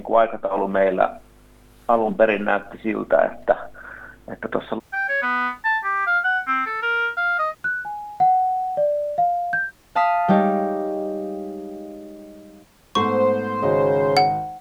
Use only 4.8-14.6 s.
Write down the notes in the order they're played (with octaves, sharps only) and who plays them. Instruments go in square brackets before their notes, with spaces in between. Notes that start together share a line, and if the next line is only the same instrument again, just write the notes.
[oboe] G5
C#5
B3
A5
G4
F5
F#5
C4
A4
A#4
F5
D#5
[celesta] F#6
G#5
F#5
D5
F5
G6
[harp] F5 A5 D#6 F6 B6
G3 G#3 D#4 G4 C#5
[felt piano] G#2 A3 B3 [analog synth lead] C5 [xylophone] C#6
[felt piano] G#1 F#4 D#5 [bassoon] C#3
[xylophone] F#5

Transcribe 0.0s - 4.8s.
kuin aikataulu meillä alun perin näytti siltä, että että tuossa